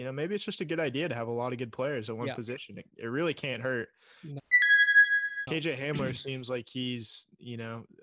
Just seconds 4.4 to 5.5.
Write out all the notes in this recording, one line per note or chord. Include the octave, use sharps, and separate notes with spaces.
B6
G#6
G#6